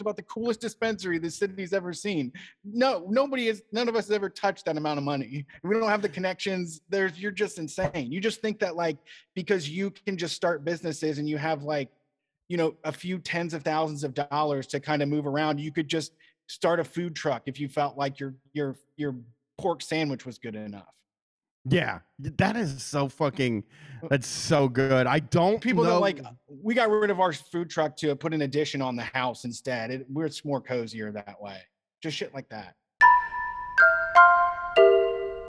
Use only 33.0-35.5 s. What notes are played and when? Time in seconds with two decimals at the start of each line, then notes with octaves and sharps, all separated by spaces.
33.01 A#5 B5 A6
33.78 E5 F6 G6
34.15 F5 C6 F6
34.76 G4 A#4 E5 F7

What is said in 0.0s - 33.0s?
about the coolest dispensary the city's ever seen." No, nobody is. None of us has ever touched that amount of money. We don't have the connections. There's. You're just insane. You just think that like because you can just start businesses and you have like, you know, a few tens of thousands of dollars to kind of move around, you could just start a food truck if you felt like your your your pork sandwich was good enough. Yeah, that is so fucking. That's so good. I don't. People know. like. We got rid of our food truck to put an addition on the house instead. It, we're it's more cozier that way. Just shit like that.